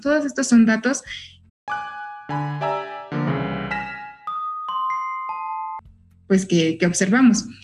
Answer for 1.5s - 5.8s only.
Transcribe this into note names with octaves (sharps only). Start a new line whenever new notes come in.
G#5 D6 F#6
D3 G#5 B5
G4 D5 E5 G#5 A#5 E6
D3 F3 A#3
C2 C#3 E3
G#5 F6 A#6 B6 E7
D#6
C6
C7
A5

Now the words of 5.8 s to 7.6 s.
pues que, observamos.